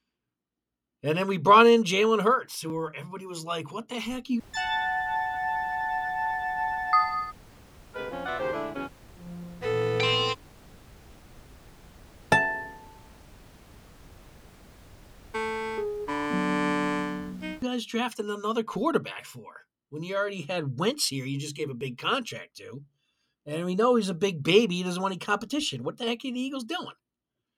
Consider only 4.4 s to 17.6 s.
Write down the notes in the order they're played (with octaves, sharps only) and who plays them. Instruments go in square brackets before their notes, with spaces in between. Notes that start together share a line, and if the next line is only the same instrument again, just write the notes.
[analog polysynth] F#5 A5 A6
[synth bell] D#6
[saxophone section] D2 C3 G#3 A#4 B4
F2 F3 C#4
B2 F4 B4 D5 E5 F#5
D#2 C#3 F#4 G4 C5
D3 G#3 A3 D4 E4
E2 C#3 F#3 C#4
[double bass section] F3
[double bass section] A#1 E3 [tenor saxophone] B3 [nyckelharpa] A4
[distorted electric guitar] G5 C6
[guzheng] A5
[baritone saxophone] A3
[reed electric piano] G#4
[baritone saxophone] D3 [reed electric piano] B5
[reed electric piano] F#3 B3
[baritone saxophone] D#4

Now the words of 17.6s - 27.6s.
guys drafted another quarterback for? When you already had Wentz here, you just gave a big contract to. And we know he's a big baby. He doesn't want any competition. What the heck are the Eagles doing?